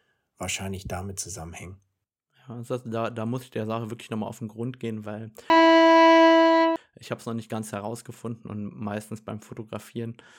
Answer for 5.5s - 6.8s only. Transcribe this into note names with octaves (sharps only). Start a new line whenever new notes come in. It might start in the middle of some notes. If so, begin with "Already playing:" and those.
Already playing: E4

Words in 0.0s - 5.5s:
wahrscheinlich damit zusammenhängen. Ja, heißt, da, da muss ich der Sache wirklich nochmal auf den Grund gehen, weil